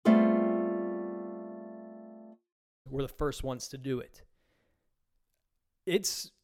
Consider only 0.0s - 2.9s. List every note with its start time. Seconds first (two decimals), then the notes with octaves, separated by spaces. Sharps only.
0.05 G3 A3 B3 C4 F4 G#4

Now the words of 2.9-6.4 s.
We're the first ones to do it. It's